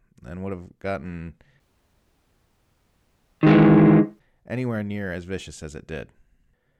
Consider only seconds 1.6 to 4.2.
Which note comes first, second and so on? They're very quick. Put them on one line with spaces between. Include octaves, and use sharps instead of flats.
D#3 G#3 E3